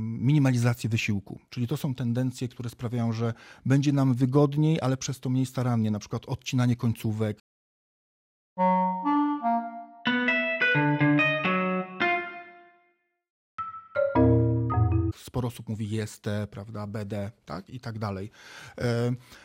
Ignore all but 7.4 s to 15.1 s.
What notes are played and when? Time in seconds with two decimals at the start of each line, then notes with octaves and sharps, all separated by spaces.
8.59 F#3
9.05 D4
9.42 A#3
10.07 B3
10.28 E5
10.62 B4
10.75 D3
11.00 D3
11.19 D#5
11.45 F#3
12.01 F4
13.58 E6
13.95 C#5 D5 F6
14.15 E2 A#2 C4 E4 A#4 D#5
14.70 F2 A2 D#6
14.92 E4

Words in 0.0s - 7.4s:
minimalizacji wysiłku. Czyli to są tendencje, które sprawiają, że będzie nam wygodniej, ale przez to mniej starannie. Na przykład odcinanie końcówek.